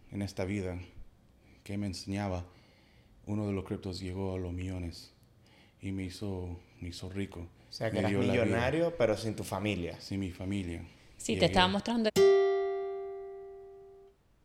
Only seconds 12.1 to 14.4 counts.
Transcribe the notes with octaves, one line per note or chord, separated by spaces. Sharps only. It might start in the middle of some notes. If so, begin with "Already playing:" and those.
G4 F5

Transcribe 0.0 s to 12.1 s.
en esta vida que me enseñaba uno de los criptos llegó a los millones y me hizo me hizo rico O sea, que Me eras millonario, pero sin tu familia. sin mi familia Sí, Y te estaba mostrando